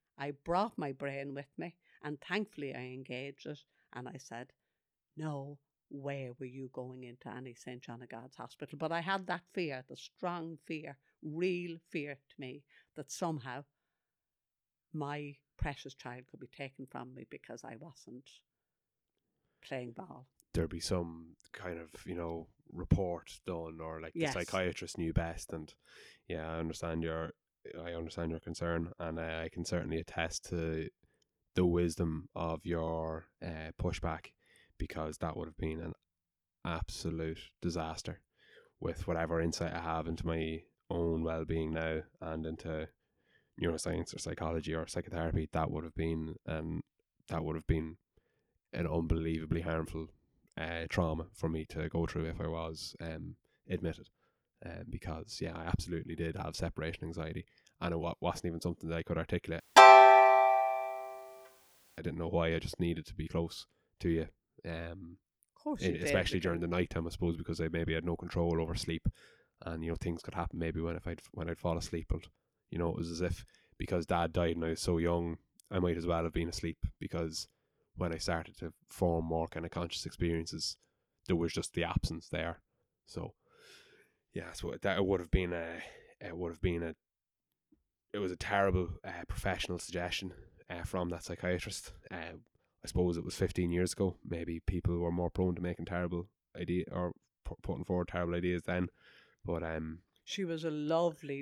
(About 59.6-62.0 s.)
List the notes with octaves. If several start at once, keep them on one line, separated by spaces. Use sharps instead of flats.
G4 C5 E5 A5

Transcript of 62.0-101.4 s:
I didn't know why. I just needed to be close to you, um, course, you in- did, especially during the night time, I suppose, because I maybe had no control over sleep, and you know things could happen maybe when if I'd when I'd fall asleep, and you know it was as if because Dad died and I was so young, I might as well have been asleep because when I started to form more kind of conscious experiences, there was just the absence there. So yeah, so that would have been a it would have been a it was a terrible uh, professional suggestion uh, from that psychiatrist. Uh, I suppose it was 15 years ago. Maybe people were more prone to making terrible idea or pu- putting forward terrible ideas then. But um, She was a lovely,